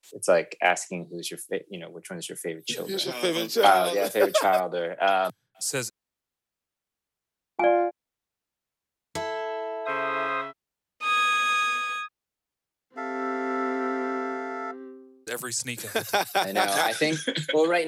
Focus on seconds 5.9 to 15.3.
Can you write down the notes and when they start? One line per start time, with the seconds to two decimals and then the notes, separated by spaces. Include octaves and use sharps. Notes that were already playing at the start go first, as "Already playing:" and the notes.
7.59 F4 D5 G#5
9.15 E4 A4
9.86 C#3 C5 E5 D#6
11.03 D#6 G#6
12.97 C4 G4 A4 E5 F5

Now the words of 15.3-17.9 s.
every sneaker. I know. I think. Well, right